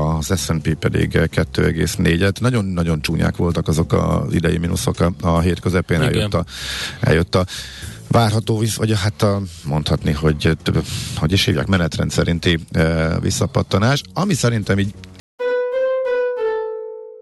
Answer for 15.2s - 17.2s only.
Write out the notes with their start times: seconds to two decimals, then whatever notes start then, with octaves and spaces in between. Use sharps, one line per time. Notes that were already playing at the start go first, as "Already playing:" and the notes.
15.40 B4
15.72 C5
16.05 B4
16.37 A4